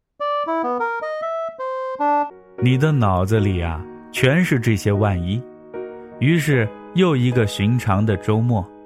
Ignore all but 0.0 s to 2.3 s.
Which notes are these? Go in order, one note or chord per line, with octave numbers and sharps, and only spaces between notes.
D5
E4
B3
A#4
D#5
E5
C5
D4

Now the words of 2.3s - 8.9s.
你的脑子里啊，全是这些万一。于是又一个寻常的周末。